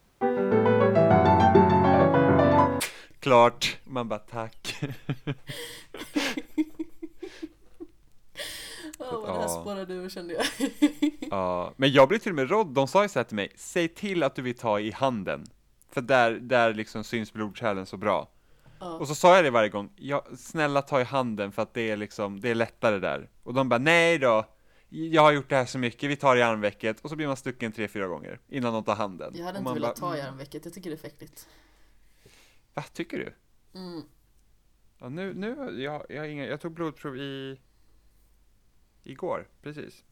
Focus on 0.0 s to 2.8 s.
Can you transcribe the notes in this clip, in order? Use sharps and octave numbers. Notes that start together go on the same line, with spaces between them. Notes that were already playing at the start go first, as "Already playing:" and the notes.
B3 G4
G3
A2 A4
A2 B4
G3 C#5
E3 E5
F#2 F#5
F#2 A5
A3 G5
F#3 A5
C#3 A5
C#4 G5
D5
E3 C#5
C#3 B4
F#2
D5
B3 E5
A5
C#4 B5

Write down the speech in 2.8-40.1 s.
klart. Man bara tack. Ja, vad det här spårade ur kände jag. Ja, men jag blev till och med rådd, de sa ju så här till mig, säg till att du vill ta i handen. För där, där liksom syns blodkärlen så bra. Ja. Och så sa jag det varje gång, ja, snälla ta i handen för att det är liksom, det är lättare där. Och de bara, nej då, jag har gjort det här så mycket, vi tar i armvecket. Och så blir man stucken tre, fyra gånger innan de tar handen. Jag hade inte velat bara, ta i mm, armvecket, jag tycker det är fäktigt. Va, tycker du? Mm. Ja, nu, nu, jag, jag, inga, jag tog blodprov i, igår, precis.